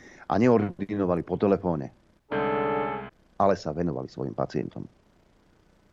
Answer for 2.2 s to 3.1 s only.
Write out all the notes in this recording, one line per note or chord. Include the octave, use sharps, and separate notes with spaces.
C2 D3 G#3 C#4 G#4 A4 G6